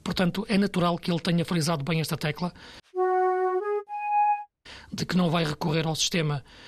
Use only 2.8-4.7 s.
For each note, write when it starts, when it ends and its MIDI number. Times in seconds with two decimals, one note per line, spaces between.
2.95 3.57 66
3.61 3.78 68
3.87 4.38 80